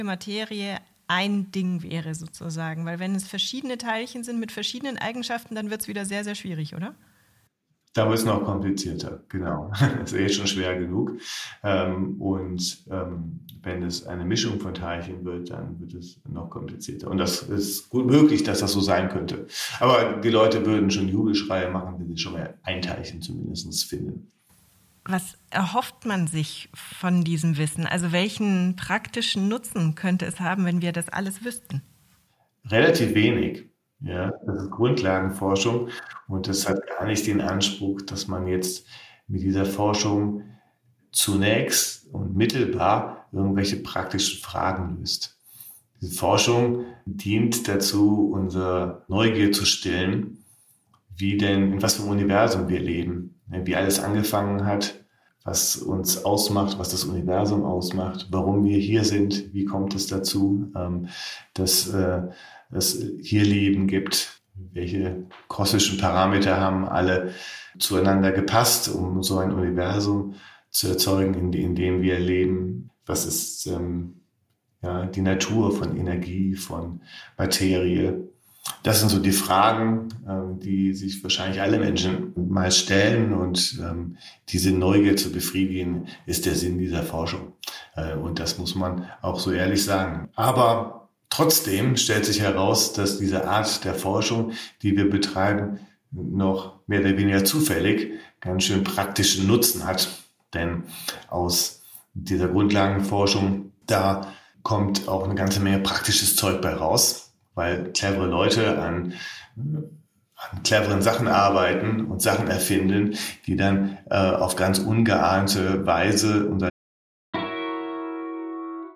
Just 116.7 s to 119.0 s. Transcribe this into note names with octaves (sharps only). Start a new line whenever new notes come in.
E4 F#4 A#4 C#5 E5